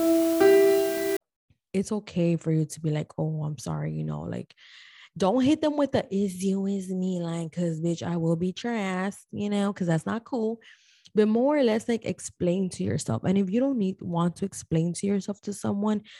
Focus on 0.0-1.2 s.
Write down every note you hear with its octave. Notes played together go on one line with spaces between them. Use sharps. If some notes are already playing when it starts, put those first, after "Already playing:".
Already playing: E4
G4